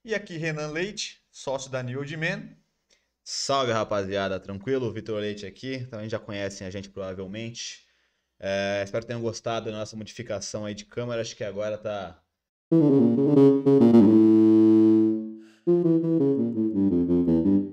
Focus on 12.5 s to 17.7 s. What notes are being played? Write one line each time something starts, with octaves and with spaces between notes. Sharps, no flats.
E3
D3
C#3
A#2
C#3
D3
C#3
C#3
A#2
A#2
G2
A2
F3
E3
E3
C#3
A#2
A2
G2
F2
F2
E2
G2